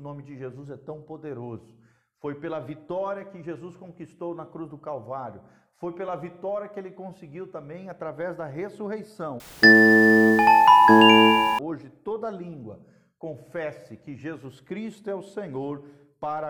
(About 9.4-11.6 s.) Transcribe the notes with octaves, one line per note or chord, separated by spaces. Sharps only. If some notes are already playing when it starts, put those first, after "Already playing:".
A2 A6
G#5
A5
B5
A2 G#6
F7
D7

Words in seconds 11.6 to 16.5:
Hoje toda língua confesse que Jesus Cristo é o Senhor para